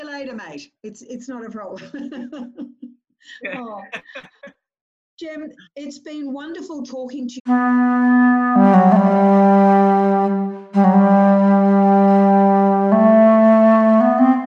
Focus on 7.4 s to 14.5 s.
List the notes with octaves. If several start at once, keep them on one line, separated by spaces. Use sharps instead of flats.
B3
G3
F#3
A3
G3
G3
F#3
G3
A3
B3
C4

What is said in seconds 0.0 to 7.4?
later, mate. It's, it's not a problem. oh. Jem, it's been wonderful talking to